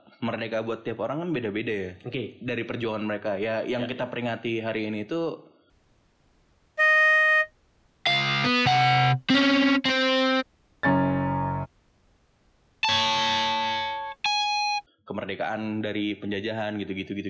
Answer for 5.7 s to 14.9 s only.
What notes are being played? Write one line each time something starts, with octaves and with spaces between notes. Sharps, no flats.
D#5
C#2 F5
B3
C3 F#5
C4 C#4
C4 C5
F#1 F#2 C#4 A6
C#5 A5
G#5